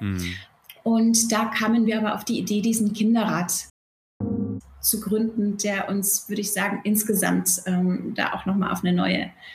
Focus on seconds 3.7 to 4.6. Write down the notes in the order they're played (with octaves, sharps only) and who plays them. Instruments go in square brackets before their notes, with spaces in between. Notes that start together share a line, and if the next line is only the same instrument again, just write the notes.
[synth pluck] G#2 [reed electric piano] G3 A#3 C4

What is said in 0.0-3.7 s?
Mhm. Und da kamen wir aber auf die Idee, diesen Kinderrat